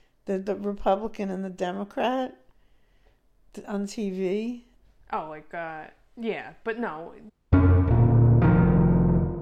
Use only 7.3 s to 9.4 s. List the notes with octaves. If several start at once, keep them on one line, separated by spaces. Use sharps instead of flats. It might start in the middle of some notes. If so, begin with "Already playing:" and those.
F2 C#4
D1 A#2
F1 D#3 F3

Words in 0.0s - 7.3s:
the the Republican and the Democrat on TV. Oh, like uh, yeah, but no,